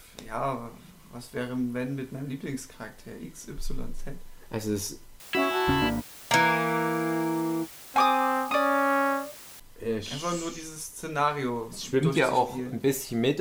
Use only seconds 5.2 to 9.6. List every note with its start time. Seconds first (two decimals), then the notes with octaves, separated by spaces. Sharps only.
5.35 C#4 E4 F#4 E5
5.51 F#4 C5 G#5 A5
5.68 D#1 C#3 C#4
5.82 G#1 A#3 D4 B5
6.31 E3 A#3
7.96 C4 G#5 D6 D#6
8.51 C#4 D5 D#6